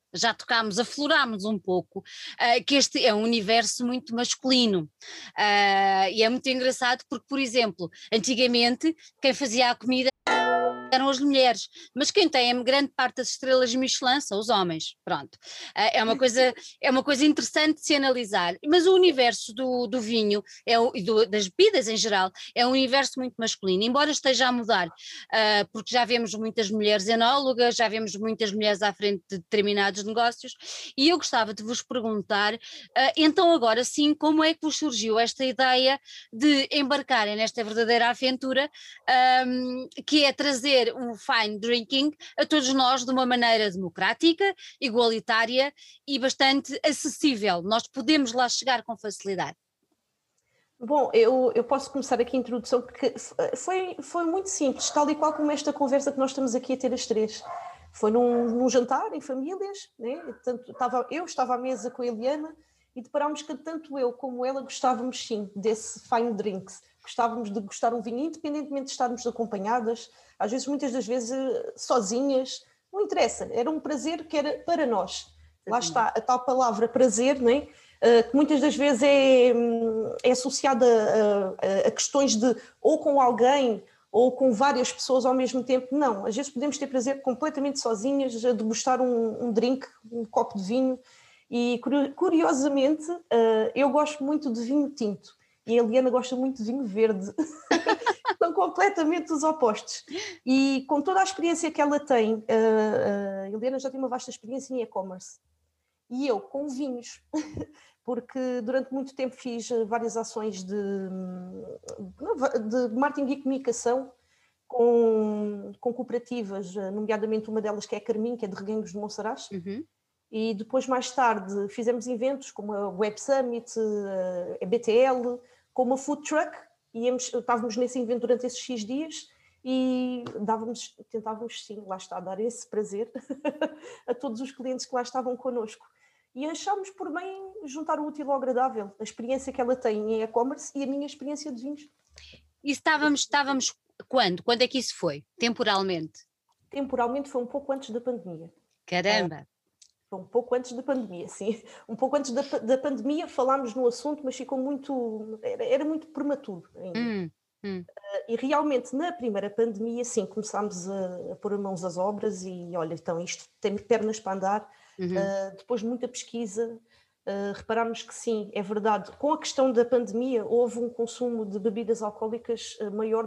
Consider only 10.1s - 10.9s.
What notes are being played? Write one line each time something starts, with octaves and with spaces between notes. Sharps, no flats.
B2 A4 B4 F5